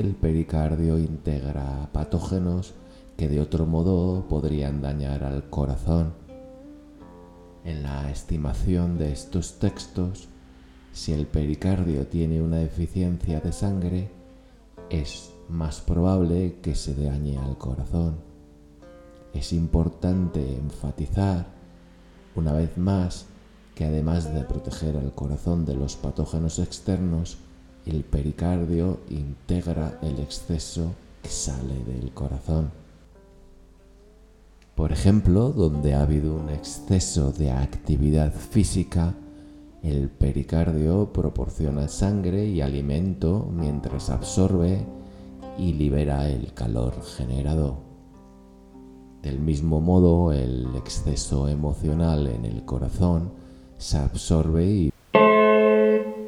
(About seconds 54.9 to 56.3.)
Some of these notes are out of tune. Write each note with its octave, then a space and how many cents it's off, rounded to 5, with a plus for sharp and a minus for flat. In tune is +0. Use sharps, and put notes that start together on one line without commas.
A3 -35 C5 +20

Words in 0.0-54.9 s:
el pericardio integra patógenos que de otro modo podrían dañar al corazón. En la estimación de estos textos, si el pericardio tiene una deficiencia de sangre, es más probable que se dañe al corazón es importante enfatizar una vez más que además de proteger al corazón de los patógenos externos, el pericardio integra el exceso que sale del corazón. Por ejemplo, donde ha habido un exceso de actividad física, el pericardio proporciona sangre y alimento mientras absorbe y libera el calor generado. Del mismo modo, el exceso emocional en el corazón se absorbe y